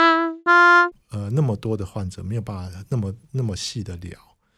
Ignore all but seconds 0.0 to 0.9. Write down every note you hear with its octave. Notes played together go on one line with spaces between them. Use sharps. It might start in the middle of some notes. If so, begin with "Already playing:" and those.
Already playing: E4
F4